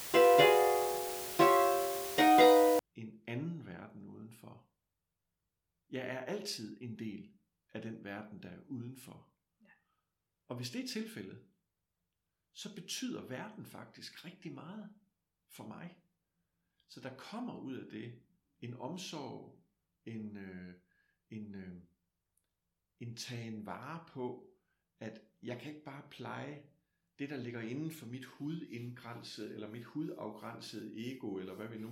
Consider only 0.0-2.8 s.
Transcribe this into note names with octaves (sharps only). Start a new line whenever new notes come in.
F4 G4 B4 E5
F#4 G#4 D5 F5
F4 G4 C#5 E5
D#4 A#4 D#5 F#5
B4 F5 A#5